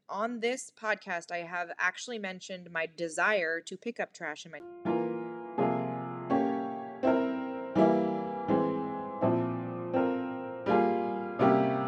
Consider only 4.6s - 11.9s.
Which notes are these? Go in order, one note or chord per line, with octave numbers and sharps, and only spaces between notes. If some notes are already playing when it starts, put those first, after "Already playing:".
Already playing: F4
E3 A#3 F4 A#4
C3 F3 A#3 F4 G#4
A#3 C#4 G4 C#5
C4 E4 A#4
E3 G3 A#3 E4
E3 G#3 C4
A#2 F3 C4 E4
C4 F4 A#4
G3 A#3 F4 G#4
C3 G3 A#3 C#4 G4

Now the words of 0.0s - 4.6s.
On this podcast, I have actually mentioned my desire to pick up trash in my